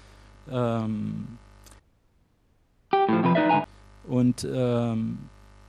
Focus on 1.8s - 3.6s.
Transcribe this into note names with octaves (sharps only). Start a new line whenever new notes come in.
G4
A2 F3
F2 C3 F3 B4
D#4 B4 D5 E5
G#2 D3 B4 G#5 A#5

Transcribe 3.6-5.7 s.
und ähm,